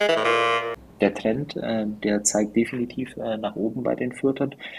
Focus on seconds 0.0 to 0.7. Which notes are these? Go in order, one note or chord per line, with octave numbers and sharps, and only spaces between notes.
G#3
E3
A2
A#2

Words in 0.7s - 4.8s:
der Trend, äh, der zeigt definitiv äh, nach oben bei den Fürtern.